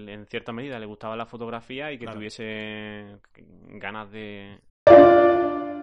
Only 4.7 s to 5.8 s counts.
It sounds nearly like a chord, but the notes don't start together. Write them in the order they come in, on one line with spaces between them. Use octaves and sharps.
D5 F4 D4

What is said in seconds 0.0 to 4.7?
en cierta medida le gustaba la fotografía y que Claro. tuviese ganas de